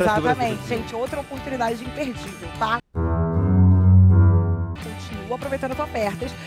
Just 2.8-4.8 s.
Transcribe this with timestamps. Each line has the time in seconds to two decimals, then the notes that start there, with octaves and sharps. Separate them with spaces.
2.95 E2
3.33 F#2
3.72 F#2
4.10 E2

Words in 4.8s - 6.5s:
Continua aproveitando as ofertas.